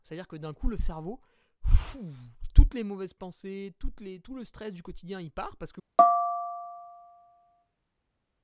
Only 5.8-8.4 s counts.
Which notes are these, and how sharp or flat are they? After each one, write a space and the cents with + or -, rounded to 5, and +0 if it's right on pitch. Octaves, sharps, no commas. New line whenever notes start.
F5 +0 D6 -10